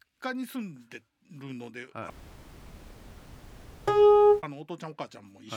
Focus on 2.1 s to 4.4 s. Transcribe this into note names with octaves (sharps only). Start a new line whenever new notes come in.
G#4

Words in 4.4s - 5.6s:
あのお父ちゃんお母ちゃんも一緒。